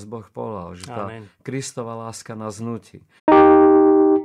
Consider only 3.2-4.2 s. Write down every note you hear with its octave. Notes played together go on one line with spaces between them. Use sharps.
D#4 G4